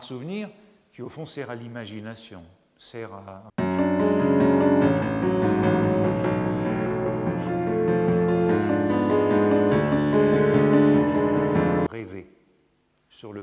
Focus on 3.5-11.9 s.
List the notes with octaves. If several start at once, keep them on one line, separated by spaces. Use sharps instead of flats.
F#2
D4
G#3
C#3
F#2
D4
A1
A1
F#3
G#2
A1
A1
B1
B1
F#3
A2
B1
B1
F2
F4
A3
F3
F2
F4
G#2
D4
B3
G#3
G#2
D4
D2
D4
G#3
D3
D2
D4
F1
G#3
D3
F2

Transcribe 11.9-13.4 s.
rêver sur le